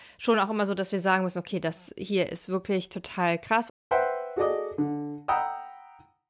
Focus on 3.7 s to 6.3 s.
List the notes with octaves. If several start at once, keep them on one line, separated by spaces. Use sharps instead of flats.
B4 C5 E5 F#5 G5
F#4 G#4 A4 D5 D#5 D#6
D3
F#5 G5 A#5 B5 D#6 E6